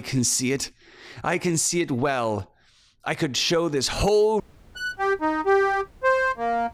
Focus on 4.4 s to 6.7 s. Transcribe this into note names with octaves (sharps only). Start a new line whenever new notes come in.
F#6
G4
D#4
G4
C5
A#3